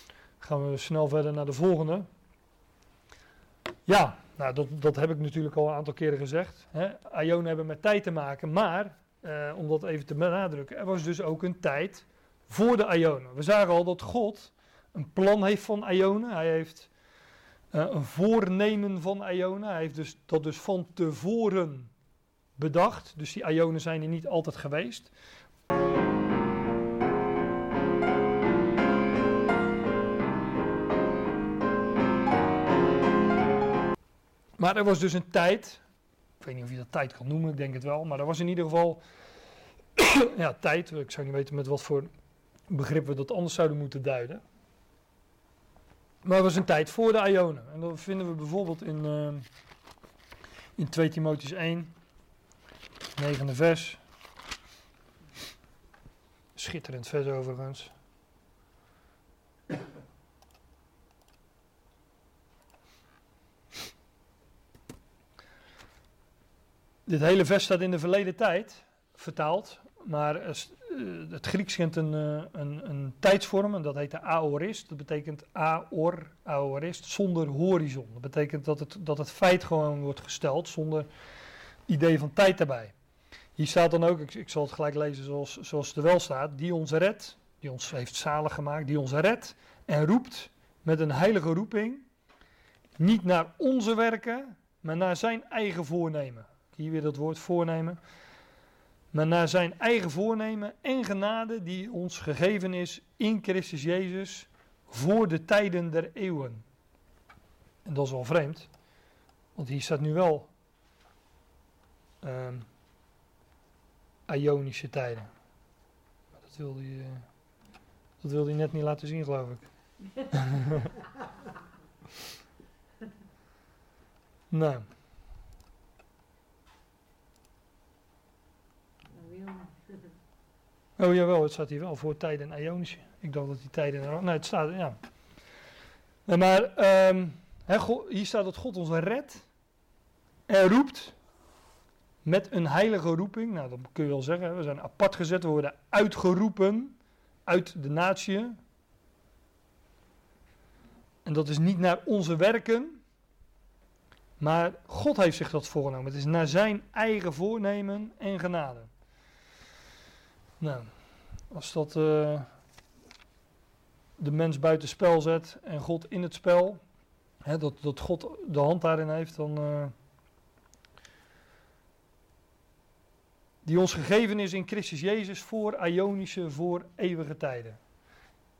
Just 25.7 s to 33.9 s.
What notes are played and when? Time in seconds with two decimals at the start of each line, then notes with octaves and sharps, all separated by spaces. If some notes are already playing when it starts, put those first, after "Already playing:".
Already playing: D#2 C#3 F3 C#5
25.94 G#2 D#3 F#3 C4
26.30 C#2 C3 F#3 A#3
26.65 A#2 F3 A#3
27.01 C#2 C3 F3 G#3 C4 F#5
27.36 A#2 F3 C4 F#5
27.71 C#2 C#3 F3 C4
28.02 F5
28.07 C#2 C#3 G#3 C4 F#5
28.42 C2 A#2 F3
28.78 C#2 C#3 G#3 C4 F5
29.13 A#2 G#3 C4
29.48 G#2 F3 A#3 F5
29.84 A#2 G#3 C4
30.20 C2 C3 D#3
30.55 F2 D#3 G#3 C4
30.90 C#2 C#3 F#3 C4 D#5
31.25 G#2 D#3 A#3
31.61 A#2 G#3 C4 C5
31.96 C#2 C3 F#3 C4
32.27 G#5
32.31 F#2 D#3 A#3 F#5
32.67 F#2 C#3 F3 C4
33.02 G#2 F3 G#3 C4
33.30 F5
33.37 D#2 C#3 G#3 F#5
33.49 F#5
33.61 G#5
33.73 C3 F3 G#3 C4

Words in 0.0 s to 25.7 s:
Gaan we snel verder naar de volgende. Ja, nou, dat, dat heb ik natuurlijk al een aantal keren gezegd. Hè. Ionen hebben met tijd te maken, maar uh, om dat even te benadrukken, er was dus ook een tijd voor de Ionen. We zagen al dat God een plan heeft van Ionen. Hij heeft uh, een voornemen van Ionen. Hij heeft dus, dat dus van tevoren bedacht. Dus die Ionen zijn er niet altijd geweest.